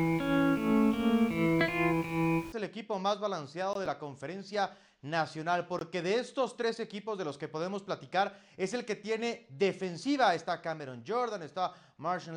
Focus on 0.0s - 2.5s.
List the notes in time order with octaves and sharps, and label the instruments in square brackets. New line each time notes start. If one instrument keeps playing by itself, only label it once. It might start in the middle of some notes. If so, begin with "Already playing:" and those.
Already playing: [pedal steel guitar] E3
C#4
A3
A#3
E3
E4
E3 F4
E3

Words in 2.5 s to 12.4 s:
el equipo más balanceado de la conferencia nacional, porque de estos tres equipos de los que podemos platicar, es el que tiene defensiva. Está Cameron Jordan, está Marshall